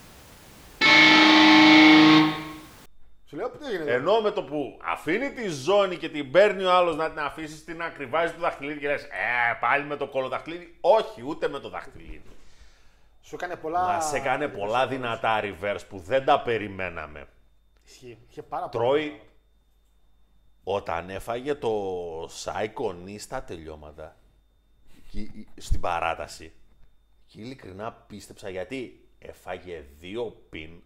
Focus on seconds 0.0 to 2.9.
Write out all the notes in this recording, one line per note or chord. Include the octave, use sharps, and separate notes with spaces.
D#3 A4